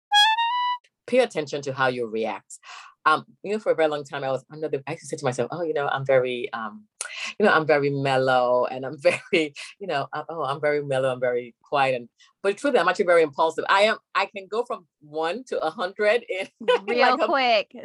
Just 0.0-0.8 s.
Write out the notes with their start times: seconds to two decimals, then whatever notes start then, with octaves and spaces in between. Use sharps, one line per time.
0.12 G#5
0.25 A5
0.37 A#5
0.50 B5